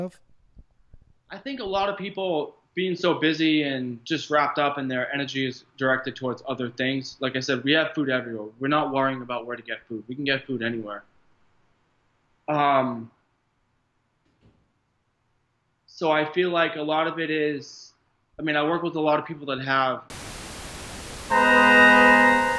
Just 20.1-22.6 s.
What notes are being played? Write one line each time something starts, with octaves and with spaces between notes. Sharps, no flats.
G#3 B3 B4 C5 A#5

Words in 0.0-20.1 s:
of. I think a lot of people being so busy and just wrapped up and their energy is directed towards other things. Like I said, we have food everywhere. We're not worrying about where to get food. We can get food anywhere. Um, so I feel like a lot of it is. I mean, I work with a lot of people that have